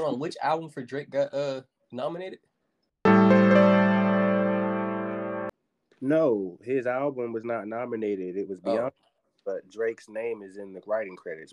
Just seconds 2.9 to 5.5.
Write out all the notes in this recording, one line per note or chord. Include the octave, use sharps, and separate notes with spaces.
A2 G3 A4
C5
C5
D5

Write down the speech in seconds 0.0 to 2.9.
hold on. Which album for Drake got uh nominated?